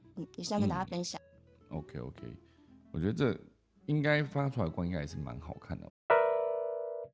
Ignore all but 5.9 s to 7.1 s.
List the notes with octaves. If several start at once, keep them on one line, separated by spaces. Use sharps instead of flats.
A#4 B4 D5 E5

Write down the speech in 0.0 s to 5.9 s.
嗯，以上跟大家分享。OK OK，我觉得这应该发出来光应该也是蛮好看的。